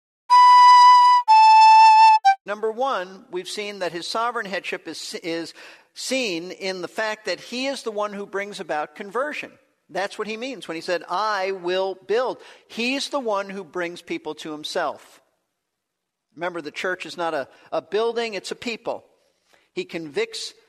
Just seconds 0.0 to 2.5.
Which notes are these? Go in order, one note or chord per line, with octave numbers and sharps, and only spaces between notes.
B5
A5
G5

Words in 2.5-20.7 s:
Number one, we've seen that his sovereign headship is, is seen in the fact that he is the one who brings about conversion. That's what he means when he said, I will build. He's the one who brings people to himself. Remember, the church is not a, a building, it's a people. He convicts